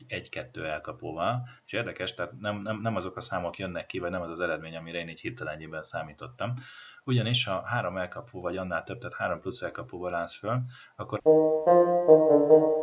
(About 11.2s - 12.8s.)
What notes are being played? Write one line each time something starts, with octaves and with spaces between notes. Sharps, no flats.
D#3
F3
D#3
D3
D#3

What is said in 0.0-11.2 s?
egy-kettő elkapóval. És érdekes, tehát nem, nem, nem azok a számok jönnek ki, vagy nem az az eredmény, amire én így hirtelenjében számítottam. Ugyanis ha három elkapó vagy annál több, tehát három plusz elkapóval állsz föl, akkor